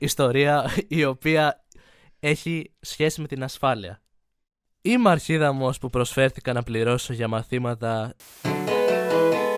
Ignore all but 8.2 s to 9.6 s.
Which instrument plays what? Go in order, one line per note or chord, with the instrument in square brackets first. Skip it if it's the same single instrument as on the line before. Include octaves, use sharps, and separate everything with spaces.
[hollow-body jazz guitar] D3 F#3 [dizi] A4
[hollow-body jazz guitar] G#3 B3
[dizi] B4
[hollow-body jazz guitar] F#3 A3
[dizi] B4
[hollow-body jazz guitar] E3 G#3
[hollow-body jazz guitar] G#3 B3 [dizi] A4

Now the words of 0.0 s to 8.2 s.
ιστορία, η οποία έχει σχέση με την ασφάλεια. Είμαι αρχίδαμος που προσφέρθηκα να πληρώσω για μαθήματα